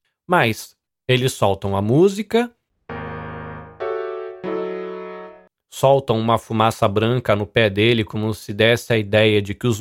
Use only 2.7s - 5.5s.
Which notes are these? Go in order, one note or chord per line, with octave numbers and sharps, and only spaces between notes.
G#1 D#2 A#4
F#4 G4 A4 C#5 E5
F#3 E4 A4 D#5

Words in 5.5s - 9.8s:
soltam uma fumaça branca no pé dele, como se desse a ideia de que os